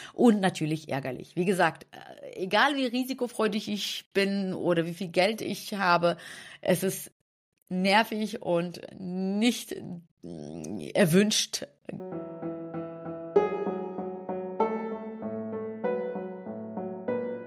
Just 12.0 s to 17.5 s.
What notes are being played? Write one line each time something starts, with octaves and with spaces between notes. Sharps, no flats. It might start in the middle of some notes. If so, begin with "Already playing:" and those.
Already playing: F#3
E3
E3
E3
E3
F#3 G#4
F#3
F#3
F#3
A3 A4
A3
A2
A3
F#3 B4
F#3
A2
F#3
A#2 B4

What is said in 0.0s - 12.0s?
Und natürlich ärgerlich. Wie gesagt, äh, egal wie risikofreudig ich bin oder wie viel Geld ich habe, es ist nervig und nicht äh, erwünscht,